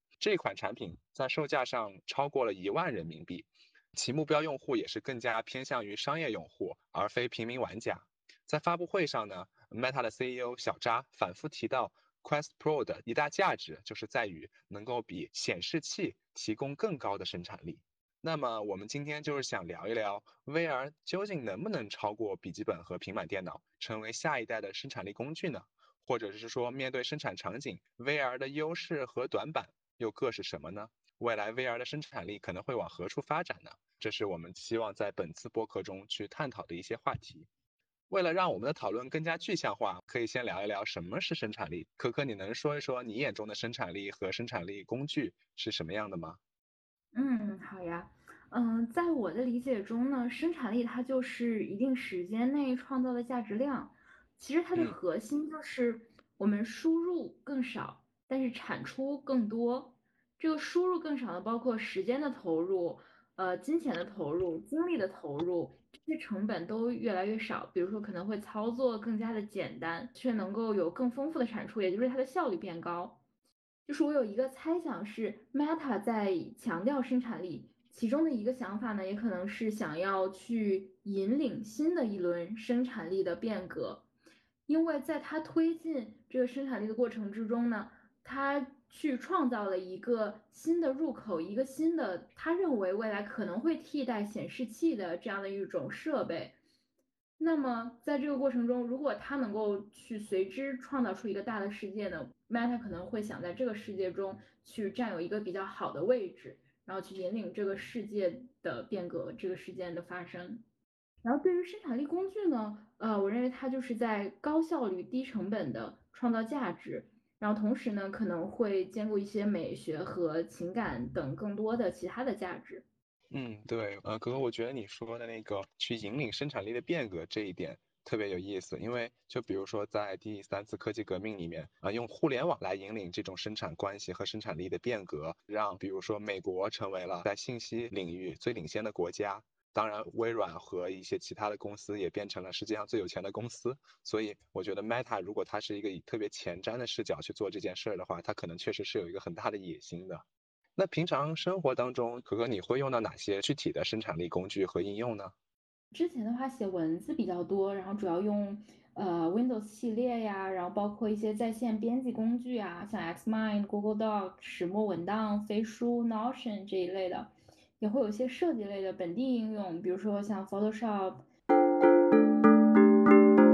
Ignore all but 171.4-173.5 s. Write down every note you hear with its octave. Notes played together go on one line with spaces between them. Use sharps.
D4 F4 A4 C5 G5
D4 F4 A4 C5 G5
A3 D4 A4
A3 D4 A4
A3 D4 G4
A3 D4 G4
A3 D4 F4 C5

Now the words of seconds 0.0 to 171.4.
这款产品在售价上超过了一万人民币，其目标用户也是更加偏向于商业用户，而非平民玩家。在发布会上呢，Meta 的 CEO 小扎反复提到。Quest Pro 的一大价值就是在于能够比显示器提供更高的生产力。那么我们今天就是想聊一聊 VR 究竟能不能超过笔记本和平板电脑，成为下一代的生产力工具呢？或者是说，面对生产场景，VR 的优势和短板又各是什么呢？未来 VR 的生产力可能会往何处发展呢？这是我们希望在本次播客中去探讨的一些话题。为了让我们的讨论更加具象化，可以先聊一聊什么是生产力。可可，你能说一说你眼中的生产力和生产力工具是什么样的吗？嗯，好呀。嗯，在我的理解中呢，生产力它就是一定时间内创造的价值量。其实它的核心就是我们输入更少，但是产出更多。这个输入更少呢，包括时间的投入。呃，金钱的投入、精力的投入，这些成本都越来越少。比如说，可能会操作更加的简单，却能够有更丰富的产出，也就是它的效率变高。就是我有一个猜想是，Meta 在强调生产力，其中的一个想法呢，也可能是想要去引领新的一轮生产力的变革，因为在它推进这个生产力的过程之中呢，它。去创造了一个新的入口，一个新的他认为未来可能会替代显示器的这样的一种设备。那么在这个过程中，如果他能够去随之创造出一个大的世界呢，Meta 可能会想在这个世界中去占有一个比较好的位置，然后去引领这个世界的变革，这个事件的发生。然后对于生产力工具呢，呃，我认为它就是在高效率、低成本的创造价值。然后同时呢，可能会兼顾一些美学和情感等更多的其他的价值。嗯，对，呃，哥哥，我觉得你说的那个去引领生产力的变革这一点特别有意思，因为就比如说在第三次科技革命里面啊，用互联网来引领这种生产关系和生产力的变革，让比如说美国成为了在信息领域最领先的国家。当然，微软和一些其他的公司也变成了世界上最有钱的公司。所以，我觉得 Meta 如果它是一个以特别前瞻的视角去做这件事儿的话，它可能确实是有一个很大的野心的。那平常生活当中，可可你会用到哪些具体的生产力工具和应用呢？之前的话写文字比较多，然后主要用 呃 Windows 系列呀，然后包括一些在线编辑工具啊，像 Xmind、Google Doc、石墨文档、飞书、Notion 这一类的。也会有一些设计类的本地应用，比如说像 Photoshop、